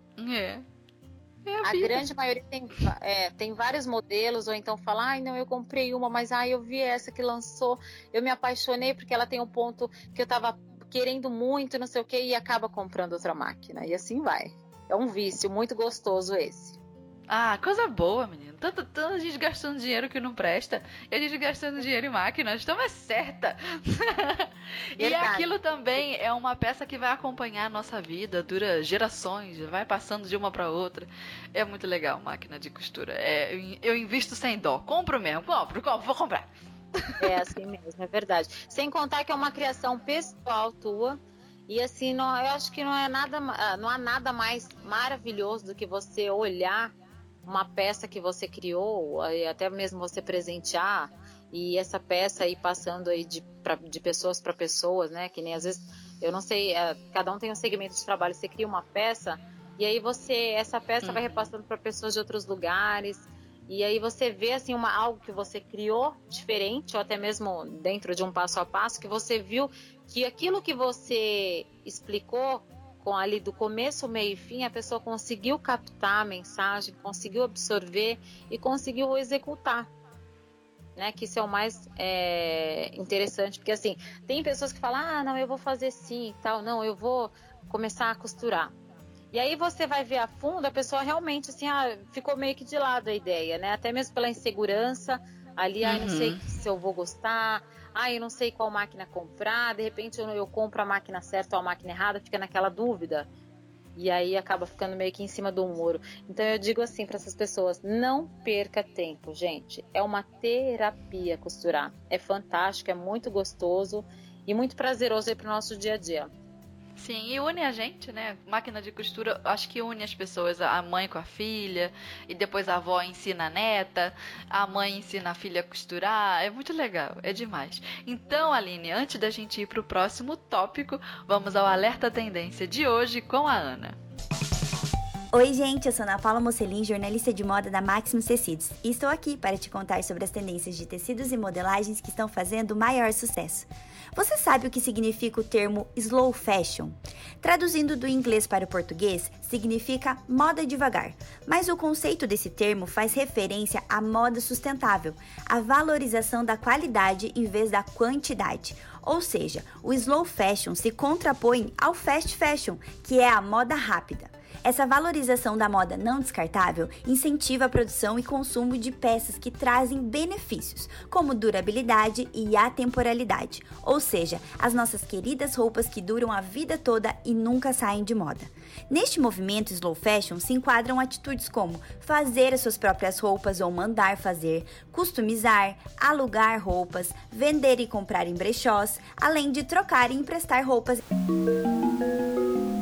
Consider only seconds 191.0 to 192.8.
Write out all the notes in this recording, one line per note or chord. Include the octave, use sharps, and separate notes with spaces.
F#3
E4
A#4
A#3
B3
B4
B3
F#4
G#3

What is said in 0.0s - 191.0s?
É. É a, a grande maioria tem, é, tem vários modelos, ou então fala, ai não, eu comprei uma, mas ai, eu vi essa que lançou, eu me apaixonei porque ela tem um ponto que eu tava querendo muito, não sei o que, e acaba comprando outra máquina. E assim vai. É um vício muito gostoso esse. Ah, coisa boa, menino. Tanto, tanto gente gastando dinheiro que não presta e a gente gastando dinheiro em máquinas. Então é certa. e aquilo também é uma peça que vai acompanhar a nossa vida, dura gerações, vai passando de uma para outra. É muito legal máquina de costura. É, eu invisto sem dó. Compro mesmo, compro, compro, vou comprar. É assim mesmo, é verdade. Sem contar que é uma criação pessoal tua. E assim, não, eu acho que não é nada, não há nada mais maravilhoso do que você olhar uma peça que você criou, até mesmo você presentear, e essa peça aí passando aí de, pra, de pessoas para pessoas, né? Que nem às vezes, eu não sei, é, cada um tem um segmento de trabalho, você cria uma peça, e aí você, essa peça hum. vai repassando para pessoas de outros lugares, e aí você vê assim uma algo que você criou diferente ou até mesmo dentro de um passo a passo que você viu que aquilo que você explicou com ali do começo, meio e fim, a pessoa conseguiu captar a mensagem, conseguiu absorver e conseguiu executar. Né, que isso é o mais é, interessante, porque assim, tem pessoas que falam, ah, não, eu vou fazer sim tal, não, eu vou começar a costurar. E aí você vai ver a fundo, a pessoa realmente assim, ah, ficou meio que de lado a ideia, né? Até mesmo pela insegurança ali, uhum. ah, não sei se eu vou gostar, ah, eu não sei qual máquina comprar, de repente eu, eu compro a máquina certa ou a máquina errada, fica naquela dúvida. E aí acaba ficando meio que em cima do muro. Então eu digo assim para essas pessoas: não perca tempo, gente. É uma terapia costurar. É fantástico, é muito gostoso e muito prazeroso aí pro nosso dia a dia. Sim, e une a gente, né? Máquina de costura, acho que une as pessoas, a mãe com a filha, e depois a avó ensina a neta, a mãe ensina a filha a costurar. É muito legal, é demais. Então, Aline, antes da gente ir para o próximo tópico, vamos ao alerta tendência de hoje com a Ana. Oi, gente, eu sou Ana Paula Mocelin, jornalista de moda da Maximus Tecidos, e estou aqui para te contar sobre as tendências de tecidos e modelagens que estão fazendo maior sucesso. Você sabe o que significa o termo slow fashion? Traduzindo do inglês para o português, significa moda devagar, mas o conceito desse termo faz referência à moda sustentável, à valorização da qualidade em vez da quantidade. Ou seja, o slow fashion se contrapõe ao fast fashion, que é a moda rápida. Essa valorização da moda não descartável incentiva a produção e consumo de peças que trazem benefícios, como durabilidade e atemporalidade, ou seja, as nossas queridas roupas que duram a vida toda e nunca saem de moda. Neste movimento slow fashion se enquadram atitudes como fazer as suas próprias roupas ou mandar fazer, customizar, alugar roupas, vender e comprar em brechós, além de trocar e emprestar roupas